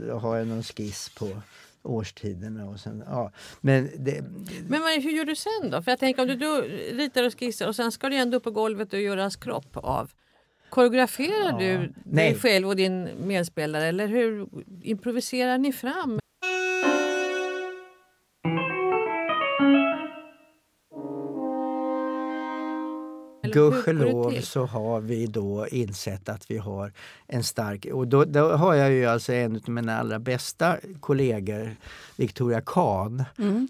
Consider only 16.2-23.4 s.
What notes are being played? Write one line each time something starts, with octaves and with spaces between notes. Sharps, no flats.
F#4
C4 D4 F4
E3
C5
F#4
A4
E4
D#5
C#5
C#4
E5
D#4
D#2 C#3 D4 D#4 A#4 D#5
C4 D#4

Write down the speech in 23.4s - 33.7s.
Eller Gudskelov så har vi då insett att vi har en stark, och då, då har jag ju alltså en av mina allra bästa kollegor, Victoria Kahn, Mm.